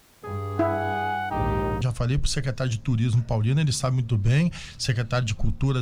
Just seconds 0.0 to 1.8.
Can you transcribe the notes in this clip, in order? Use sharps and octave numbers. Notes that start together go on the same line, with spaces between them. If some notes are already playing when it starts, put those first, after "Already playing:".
G2 G#4
E4 F#5
A#1 D#2 G#2 D#4 G4